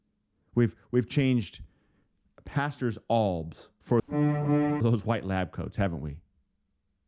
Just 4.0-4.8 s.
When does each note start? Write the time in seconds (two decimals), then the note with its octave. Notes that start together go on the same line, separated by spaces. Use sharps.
4.10 D3
4.45 D3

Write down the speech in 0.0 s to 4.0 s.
We've, we've changed pastors' albs for